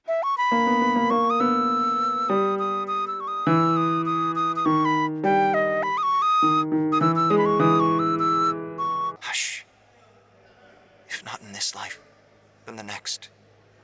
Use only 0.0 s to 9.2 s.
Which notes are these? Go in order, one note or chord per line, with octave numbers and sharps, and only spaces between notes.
E5
C#6
B5
A#3
B3
B3
A#3
A#3 C#6
D#6
B3 E6
G3 D#6
D#6
D#6
E6
C#6
D#6
E3 E6
D#6
D#6
D#6
D#6
D#3 C#6
B5
G3 G5
D#5
B5
D#6
C#6
D#6
D#3
D#3
D#6
E3 E6
E6
G#3 D#6
B5
C#6
E3 D#6
C#6
E6
E6
C#6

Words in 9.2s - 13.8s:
Hush. If not in this life, then the next.